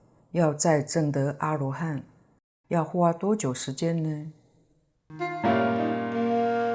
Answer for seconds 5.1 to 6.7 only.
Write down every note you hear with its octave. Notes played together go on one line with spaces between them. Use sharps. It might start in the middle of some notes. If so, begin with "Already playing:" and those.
Already playing: D#3
F4
A#2 G3 A#3 C#4 E4 F4
D#4
A#3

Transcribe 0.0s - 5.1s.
要再证得阿罗汉，要花多久时间呢？